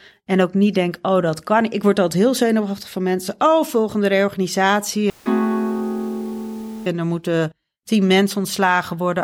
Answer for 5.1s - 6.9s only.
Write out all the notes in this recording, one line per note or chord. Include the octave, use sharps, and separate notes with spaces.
A3 C4 E4 F#4 G#4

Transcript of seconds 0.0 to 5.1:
En ook niet denkt, oh, dat kan ik. Ik word altijd heel zenuwachtig van mensen. Oh, volgende reorganisatie.